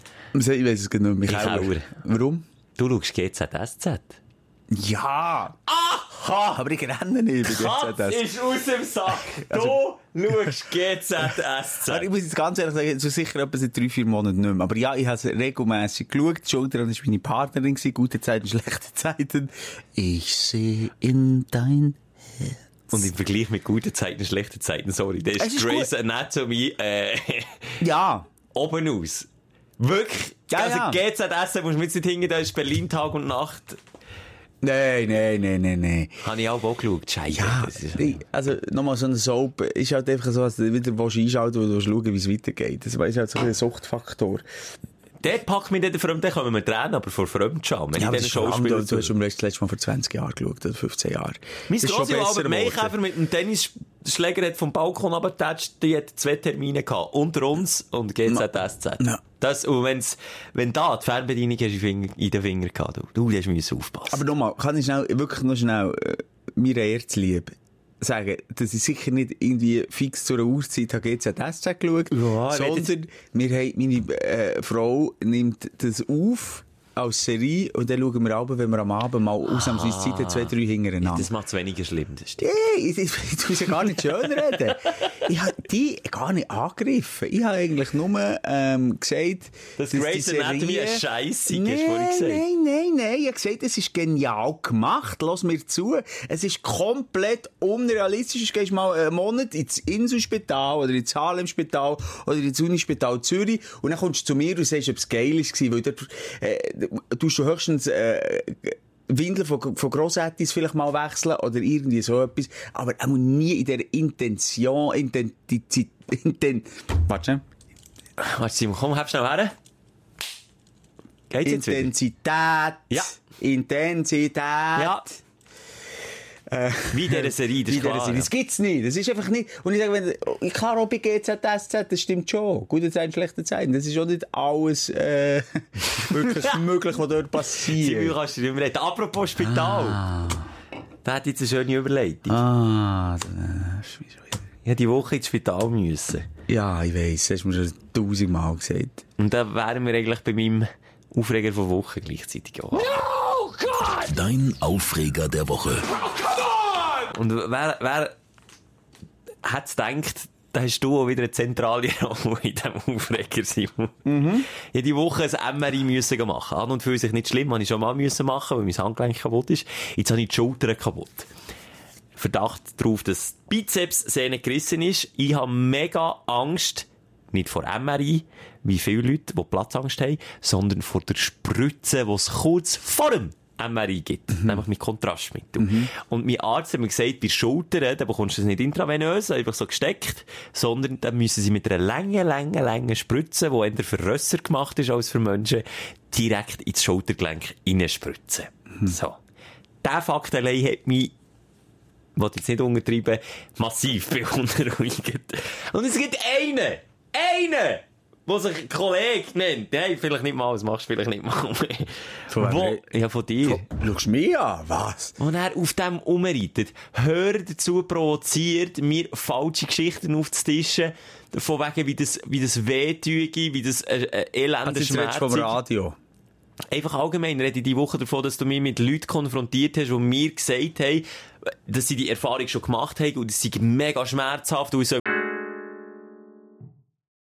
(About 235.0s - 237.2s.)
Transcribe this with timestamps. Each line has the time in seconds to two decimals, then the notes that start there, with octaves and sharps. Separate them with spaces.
235.06 G#3 A3 D4 F#4 G#4